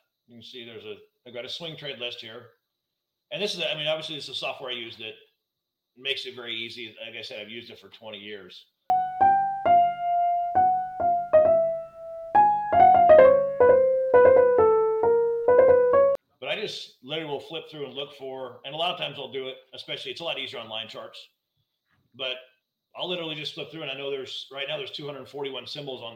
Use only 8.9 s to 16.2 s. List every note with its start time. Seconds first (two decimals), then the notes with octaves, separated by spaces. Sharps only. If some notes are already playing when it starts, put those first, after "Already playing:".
Already playing: F#5
9.21 G5
9.66 F5
10.55 F#5
11.00 F5
11.33 D#5
11.45 E5
12.35 G#5
12.73 F5
12.80 F#5
12.94 F5
13.09 D#5
13.18 C5
13.25 C#5
13.60 B4
13.69 C5
14.14 B4
14.25 C5
14.36 B4
14.58 A4
15.03 A#4
15.48 B4
15.58 C5
15.68 B4
15.93 C#5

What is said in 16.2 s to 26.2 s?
But I just literally will flip through and look for, and a lot of times I'll do it, especially it's a lot easier on line charts. But I'll literally just flip through, and I know there's right now there's 241 symbols on